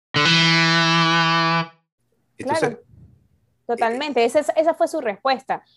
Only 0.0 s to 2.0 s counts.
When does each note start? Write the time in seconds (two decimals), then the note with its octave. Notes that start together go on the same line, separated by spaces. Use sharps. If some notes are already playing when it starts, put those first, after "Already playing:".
0.16 D3
0.25 E3